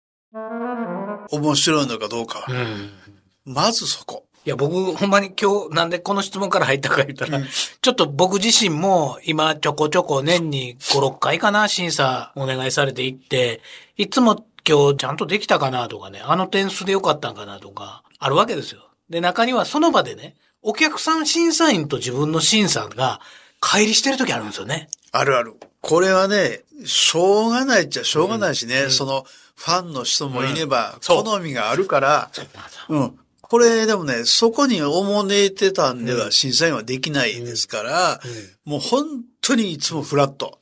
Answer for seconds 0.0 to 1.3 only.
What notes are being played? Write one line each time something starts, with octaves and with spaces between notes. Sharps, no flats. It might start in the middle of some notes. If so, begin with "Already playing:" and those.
A3
A#3
A#3
B3
A#3
F3
G3
G#3